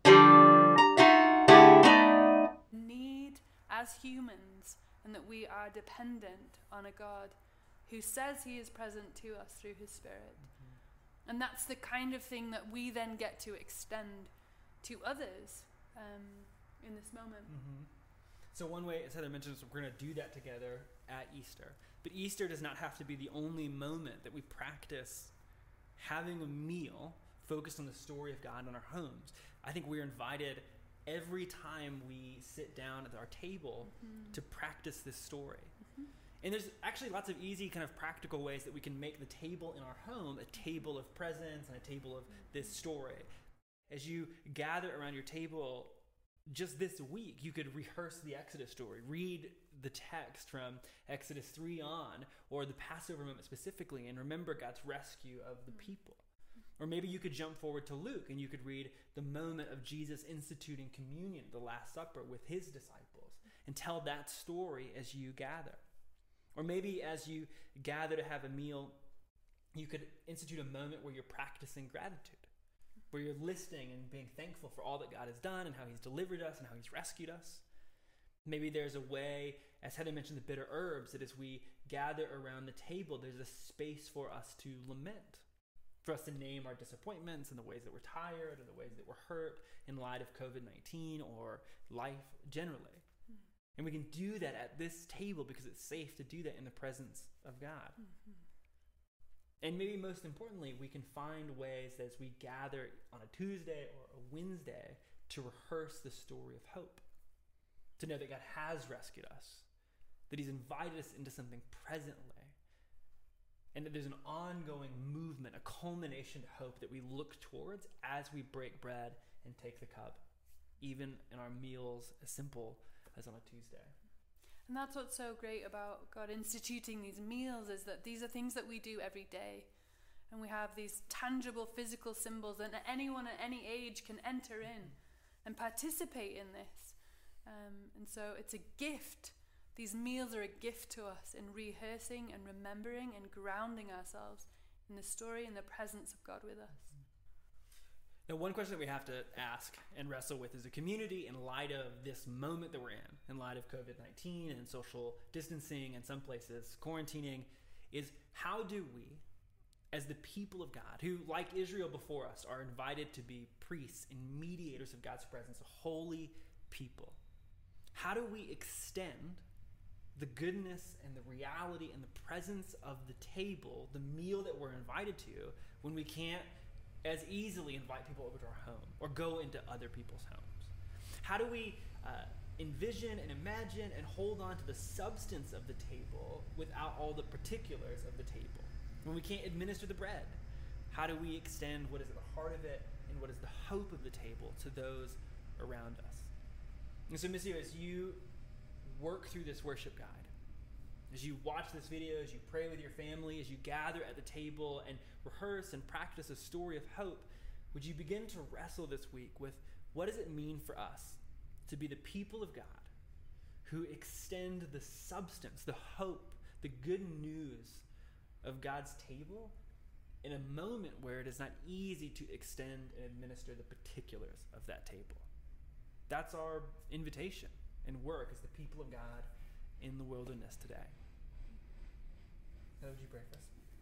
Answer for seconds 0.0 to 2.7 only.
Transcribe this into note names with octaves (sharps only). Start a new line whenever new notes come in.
D3 F3 G3
A#5
D#4 F4 F#4 E5
D3 A3 E4 G4 G#4 F#5
A3 B3 D#4 D5